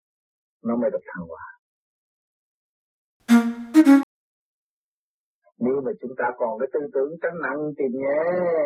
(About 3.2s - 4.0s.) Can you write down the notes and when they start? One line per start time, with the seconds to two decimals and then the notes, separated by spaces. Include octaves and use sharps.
3.29 A#3
3.75 D#4
3.85 C#4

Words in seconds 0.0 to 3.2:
Nó mới được thăng hoa.